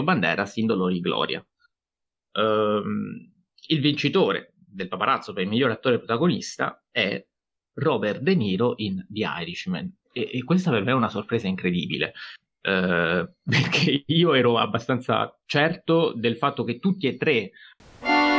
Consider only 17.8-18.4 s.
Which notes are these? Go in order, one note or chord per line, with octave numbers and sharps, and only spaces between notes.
B3 D4 F#4 F5